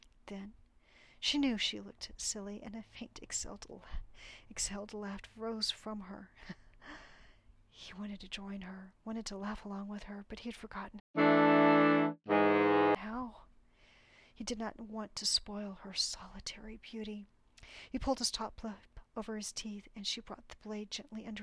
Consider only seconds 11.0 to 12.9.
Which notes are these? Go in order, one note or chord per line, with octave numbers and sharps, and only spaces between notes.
E3 A3 D4
G#2 E3 G#3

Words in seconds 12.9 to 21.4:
how. He did not want to spoil her solitary beauty. He pulled his top lip over his teeth, and she brought the blade gently under